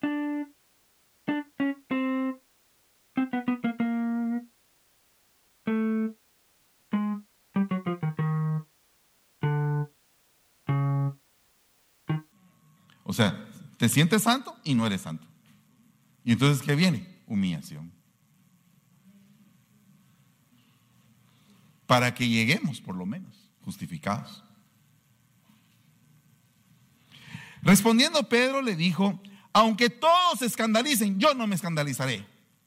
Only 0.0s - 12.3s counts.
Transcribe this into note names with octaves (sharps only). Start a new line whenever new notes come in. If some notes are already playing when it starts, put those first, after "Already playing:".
D4
D4
C#4
C4
C4
B3
B3
A#3
A#3
A3
G#3
G3
F#3
F3
D#3
D#3
D3
C#3
D#3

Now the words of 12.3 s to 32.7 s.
O sea, te sientes santo y no eres santo. Y entonces, ¿qué viene? Humillación. Para que lleguemos, por lo menos, justificados. Respondiendo Pedro le dijo, aunque todos se escandalicen, yo no me escandalizaré.